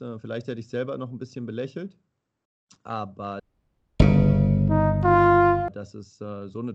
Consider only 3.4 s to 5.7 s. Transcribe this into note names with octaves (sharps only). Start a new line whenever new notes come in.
G1 C#3
D#4
F4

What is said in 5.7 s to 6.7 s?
dass es äh, so eine